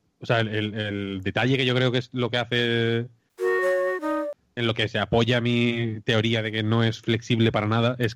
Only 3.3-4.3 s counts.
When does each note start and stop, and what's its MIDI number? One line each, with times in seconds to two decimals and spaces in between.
3.40 4.01 66
3.40 3.59 70
3.61 3.87 73
4.01 4.20 63
4.01 4.30 74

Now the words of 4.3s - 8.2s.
en lo que se apoya mi teoría de que no es flexible para nada, es